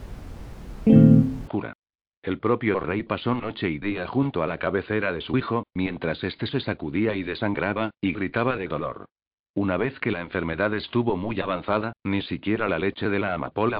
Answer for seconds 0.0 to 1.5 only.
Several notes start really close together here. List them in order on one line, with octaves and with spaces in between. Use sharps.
A3 C4 D#3 A#2